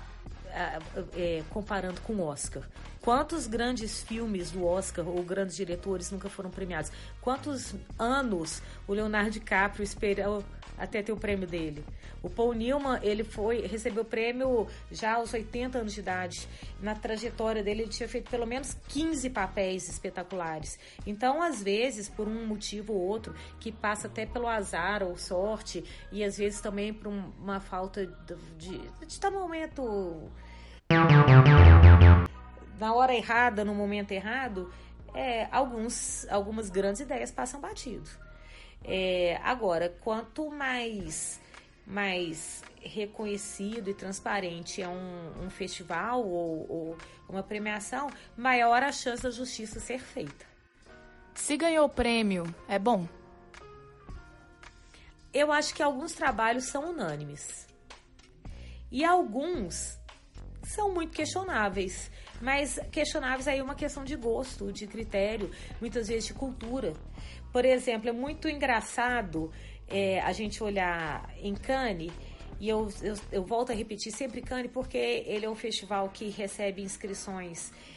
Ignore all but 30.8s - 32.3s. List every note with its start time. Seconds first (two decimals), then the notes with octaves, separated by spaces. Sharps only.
30.90 E3
31.09 D3
31.28 C3
31.46 D3
31.57 F2
31.64 E2
31.83 F2
32.01 F2